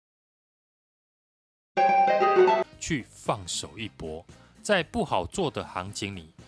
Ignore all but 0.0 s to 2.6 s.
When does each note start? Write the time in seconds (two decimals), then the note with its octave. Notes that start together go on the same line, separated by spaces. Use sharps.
1.77 C5 C#5 G5
1.89 G5
2.07 C5 D#5
2.20 G4 G#4 C5
2.36 F#4 A4 F#5
2.47 E5 A5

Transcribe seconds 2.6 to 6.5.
去放手一搏。在不好做的行情里，